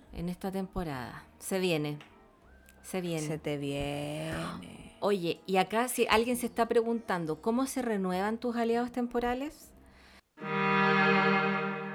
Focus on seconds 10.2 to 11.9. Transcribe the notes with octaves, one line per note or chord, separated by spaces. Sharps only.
D#3 G3